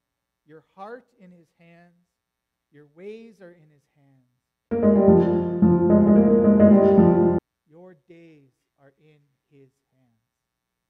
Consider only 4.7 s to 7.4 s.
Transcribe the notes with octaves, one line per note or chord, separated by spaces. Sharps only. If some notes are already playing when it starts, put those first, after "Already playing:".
A#3
G#3
G3
F3
F3
G#3
G#3
A#3
G#3
G#3
G3
F3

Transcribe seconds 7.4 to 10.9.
your days are in his hands.